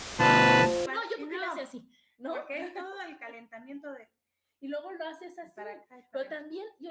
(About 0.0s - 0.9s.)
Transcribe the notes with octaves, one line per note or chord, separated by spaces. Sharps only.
D2 B2 F3 B4 A5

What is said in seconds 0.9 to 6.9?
no, yo porque no. hace así, ¿no? Porque es todo el calentamiento de Y luego lo haces así. para acá y para Pero también yo